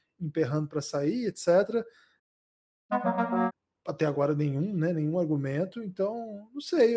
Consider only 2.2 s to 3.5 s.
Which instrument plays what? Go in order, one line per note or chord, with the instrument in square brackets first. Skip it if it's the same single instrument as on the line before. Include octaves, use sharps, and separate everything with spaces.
[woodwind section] G#3 B3
F#3 A#3
F#3 A#3
F#3 A#3